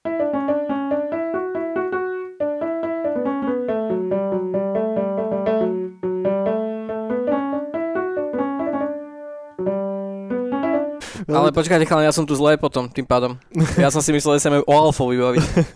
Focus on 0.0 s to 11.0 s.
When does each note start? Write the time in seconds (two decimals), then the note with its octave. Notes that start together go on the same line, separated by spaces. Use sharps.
0.05 E4
0.19 D4
0.33 C#4
0.48 D4
0.69 C#4
0.91 D4
1.12 E4
1.34 F#4
1.55 E4
1.76 F#4
1.92 F#4
2.40 D4
2.61 E4
2.83 E4
3.04 D4
3.15 B3
3.25 C#4
3.42 C#4
3.47 B3
3.68 A3
3.90 F#3
4.11 G3
4.32 F#3
4.54 G3
4.75 A3
4.96 G3
5.17 A3
5.31 G3
5.46 A3
5.61 F#3
6.03 F#3
6.25 G3
6.46 A3
6.89 A3
7.10 B3
7.27 D4
7.31 C#4
7.52 D4
7.74 E4
7.95 F#4
8.17 D4
8.33 B3
8.38 C#4
8.59 E4
8.66 D4
8.73 C#4
8.80 D4
9.59 F#3
9.66 G3
10.30 B3
10.52 C#4
10.63 E4
10.73 D4